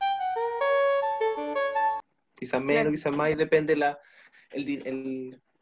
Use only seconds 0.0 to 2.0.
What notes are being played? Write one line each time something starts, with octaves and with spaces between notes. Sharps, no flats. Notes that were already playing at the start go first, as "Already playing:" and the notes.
G5
F#5
A#4
C#5
A5
A4
D4
C#5
A5